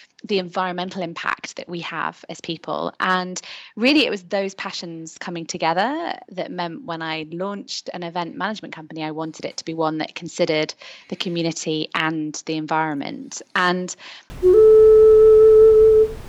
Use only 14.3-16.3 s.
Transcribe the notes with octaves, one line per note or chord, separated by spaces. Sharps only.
F#4
A4